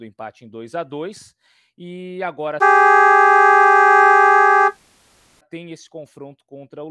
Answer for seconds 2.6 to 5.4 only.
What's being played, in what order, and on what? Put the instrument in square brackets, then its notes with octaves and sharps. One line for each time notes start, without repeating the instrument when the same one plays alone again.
[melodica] G4 G#4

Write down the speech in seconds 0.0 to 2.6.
empate em 2 a 2 e agora